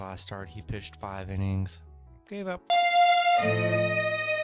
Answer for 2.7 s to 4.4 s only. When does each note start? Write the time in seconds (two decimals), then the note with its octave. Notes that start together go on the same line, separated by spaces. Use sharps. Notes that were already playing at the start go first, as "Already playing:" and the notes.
Already playing: F5
3.40 A2 F3 A3 D#5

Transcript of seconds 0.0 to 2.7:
last start, he pitched five innings, gave up